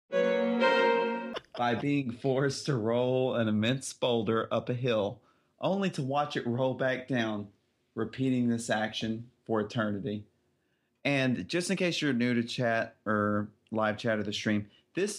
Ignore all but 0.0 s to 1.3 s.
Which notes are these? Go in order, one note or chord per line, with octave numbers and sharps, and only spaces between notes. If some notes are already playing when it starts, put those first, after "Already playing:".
F#3 A#3 C#4 B4 C#5
A#4 C5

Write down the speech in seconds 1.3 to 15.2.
by being forced to roll an immense boulder up a hill, only to watch it roll back down, repeating this action for eternity. And just in case you're new to chat or live chat or the stream, this